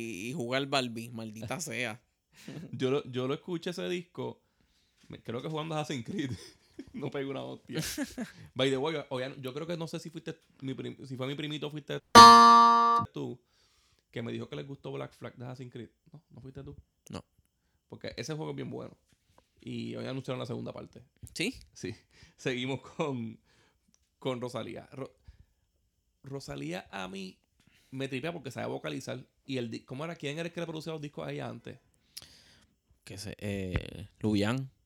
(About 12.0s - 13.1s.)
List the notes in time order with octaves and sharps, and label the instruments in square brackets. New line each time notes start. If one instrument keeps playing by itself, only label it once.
[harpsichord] A#3 F4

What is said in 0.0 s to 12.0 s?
y jugar Barbie, maldita sea. Yo lo, yo lo escuché ese disco. Creo que jugando Assassin's Creed. no pegué una hostia. By the way, yo creo que no sé si fuiste mi prim- si fue mi primito o fuiste